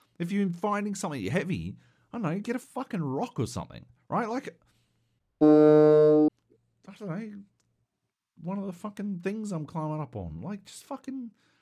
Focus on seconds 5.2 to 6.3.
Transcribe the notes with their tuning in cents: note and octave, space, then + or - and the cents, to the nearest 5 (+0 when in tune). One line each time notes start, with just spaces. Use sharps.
D#3 -40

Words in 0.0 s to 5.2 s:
If you're finding something heavy, I don't know, you get a fucking rock or something, right? Like,